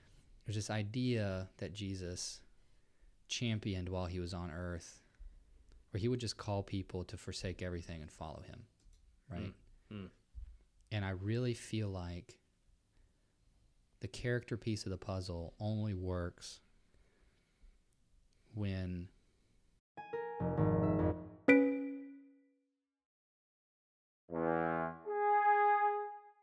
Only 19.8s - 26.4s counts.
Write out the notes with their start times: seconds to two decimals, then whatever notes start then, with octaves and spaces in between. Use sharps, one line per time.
19.97 G#5
20.13 A#4
20.40 F1
20.57 G#1
20.83 E5
20.99 F2
21.48 C#4 B4 B6 D7
24.31 E2
25.07 G#4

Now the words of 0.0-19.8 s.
there's this idea that Jesus championed while he was on earth where he would just call people to forsake everything and follow him right? Mm. and I really feel like the character piece of the puzzle only works when